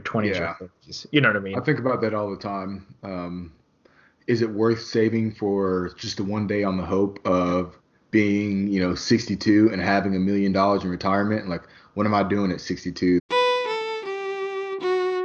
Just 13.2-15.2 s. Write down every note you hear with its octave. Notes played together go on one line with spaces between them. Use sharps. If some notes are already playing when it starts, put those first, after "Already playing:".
B4
A4
G4
F#4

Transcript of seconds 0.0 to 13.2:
20s Yeah. or 30s you know what i mean I think about that all the time. Um, is it worth saving for just the one day on the hope of being, you know, 62 and having a million dollars in retirement? Like, what am I doing at 62